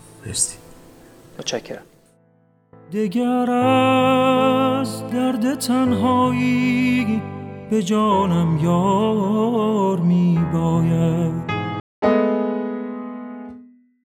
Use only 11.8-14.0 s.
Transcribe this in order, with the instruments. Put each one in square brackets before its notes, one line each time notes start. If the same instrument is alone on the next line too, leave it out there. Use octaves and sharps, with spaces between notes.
[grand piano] G#3 A3 B3 G#4 D#5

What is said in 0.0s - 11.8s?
مرسی. متشکرم. دگر از درد تنهایی به جانم یار می باید